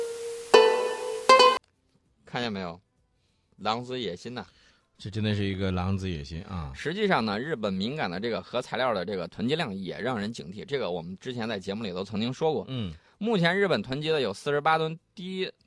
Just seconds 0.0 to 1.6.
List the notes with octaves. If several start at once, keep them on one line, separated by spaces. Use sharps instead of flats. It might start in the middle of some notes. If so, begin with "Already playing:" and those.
Already playing: A#4
A4 B4
C5
B4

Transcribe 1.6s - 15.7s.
看见没有，狼子野心呐、这真的是一个狼子野心啊！实际上呢，日本敏感的这个核材料的这个囤积量也让人警惕。这个我们之前在节目里都曾经说过。嗯目前日本囤积的有四十八吨低